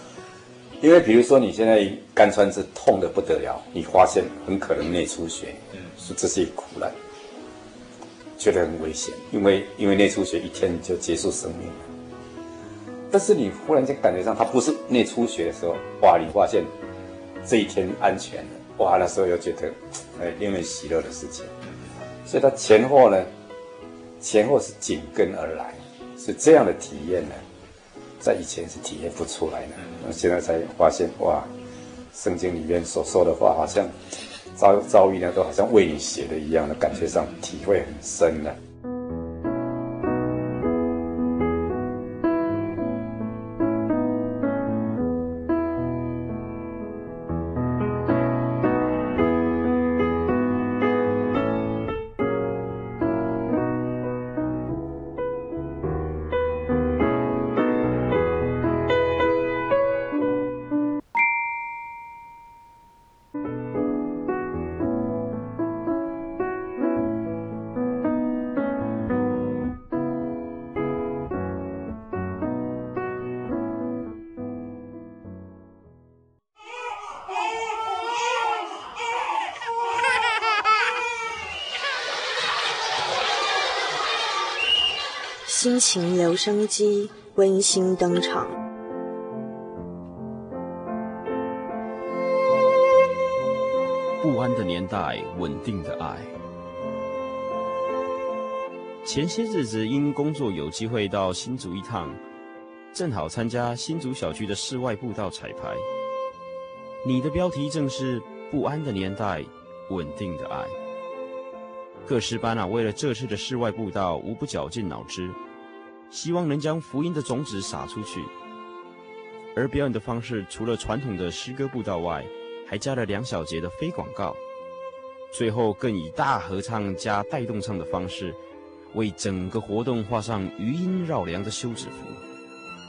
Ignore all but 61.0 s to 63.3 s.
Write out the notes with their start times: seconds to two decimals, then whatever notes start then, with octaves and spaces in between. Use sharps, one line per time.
61.15 A#5 C7 D7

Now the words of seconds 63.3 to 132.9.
情留声机温馨登场。不安的年代，稳定的爱。前些日子因工作有机会到新竹一趟，正好参加新竹小区的室外步道彩排。你的标题正是“不安的年代，稳定的爱”。各师班啊，为了这次的室外步道，无不绞尽脑汁，希望能将福音的种子撒出去。而表演的方式，除了传统的诗歌步道外，还加了两小节的非广告，最后更以大合唱加带动唱的方式，为整个活动画上余音绕梁的休止符。